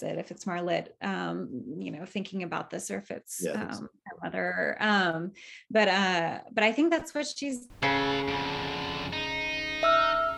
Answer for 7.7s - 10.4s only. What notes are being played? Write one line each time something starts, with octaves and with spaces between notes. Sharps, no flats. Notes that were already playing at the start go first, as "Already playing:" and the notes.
C#3 A4 B4
F2 D3
D#4
E5 E6 F6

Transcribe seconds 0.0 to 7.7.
it, if it's Marlitt, um, you know, thinking about this or if it's yeah, um, her mother. Um, but, uh, but I think that's what she's